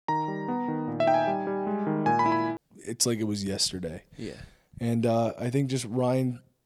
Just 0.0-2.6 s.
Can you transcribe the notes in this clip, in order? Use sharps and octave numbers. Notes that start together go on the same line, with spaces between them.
D#3 A#5
G3
B3
D#3
A#2
E5
D#4 G5
G#5
G3
G3
G#3
D#3
A#2 G#5
B5
E4
B5